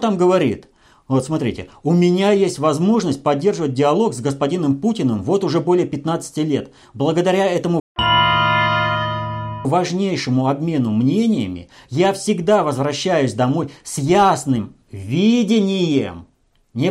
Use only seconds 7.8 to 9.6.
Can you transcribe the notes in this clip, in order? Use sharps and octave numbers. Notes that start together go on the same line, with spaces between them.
D#2 A2 F4 D#5 B5 F#7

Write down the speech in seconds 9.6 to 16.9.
важнейшему обмену мнениями я всегда возвращаюсь домой с ясным видением не